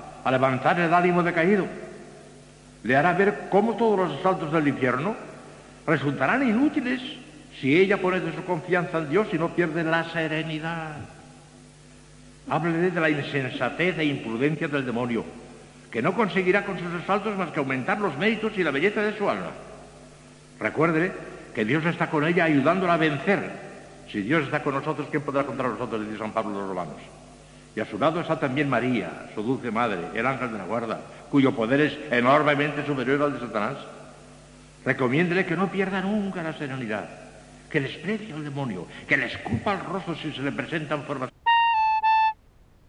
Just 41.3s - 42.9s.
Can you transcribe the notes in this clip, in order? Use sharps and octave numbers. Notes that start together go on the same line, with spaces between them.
A#5
A5
A5